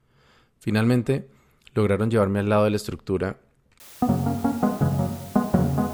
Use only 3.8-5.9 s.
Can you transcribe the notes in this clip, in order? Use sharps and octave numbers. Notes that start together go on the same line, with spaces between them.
B3
F#2 C#3 F#3 A#3
A#3 C#4
A#3 C#4
G#3 B3
F#2 C#3 E3 G#3
F#3 A#3
G#3 B3
E2 C#3 F#3 A#3
G#3 B3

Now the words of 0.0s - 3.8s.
Finalmente, lograron llevarme al lado de la estructura,